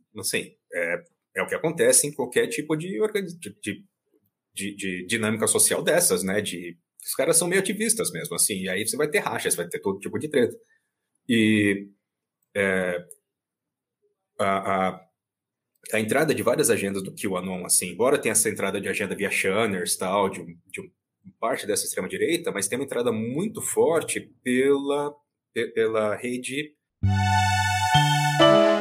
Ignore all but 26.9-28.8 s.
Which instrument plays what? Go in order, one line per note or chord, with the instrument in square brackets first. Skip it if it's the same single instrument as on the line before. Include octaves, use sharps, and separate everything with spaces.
[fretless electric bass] G2 [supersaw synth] F#5 A5
[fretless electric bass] D3 [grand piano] G7
[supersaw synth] G#3 [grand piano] E4 D5 F#7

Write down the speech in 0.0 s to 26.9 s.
Assim, é, é o que acontece em qualquer tipo de, de, de, de dinâmica social dessas, né? De, os caras são meio ativistas mesmo, assim, e aí você vai ter racha, você vai ter todo tipo de treta. E é, a, a, a, entrada de várias agendas do QAnon, assim, embora tenha essa entrada de agenda via Shanners, tal, de, de parte dessa extrema-direita, mas tem uma entrada muito forte pela, pela rede